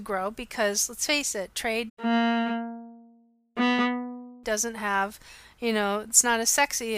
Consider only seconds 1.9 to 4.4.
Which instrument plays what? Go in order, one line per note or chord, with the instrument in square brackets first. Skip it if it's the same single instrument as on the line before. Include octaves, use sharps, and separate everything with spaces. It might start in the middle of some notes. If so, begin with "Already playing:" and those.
[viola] A#3
B3